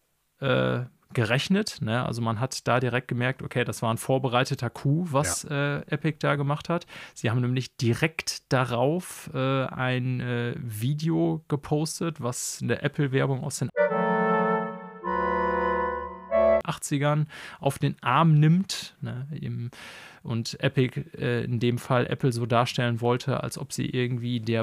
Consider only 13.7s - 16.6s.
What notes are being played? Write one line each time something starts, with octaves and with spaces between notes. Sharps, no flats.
F#3 A#4 B4 D5
D#3 F3 F#3 A3 A4
D2 F#3 F4 B4 A#5 B5
D2 A3 C#5 D5 E5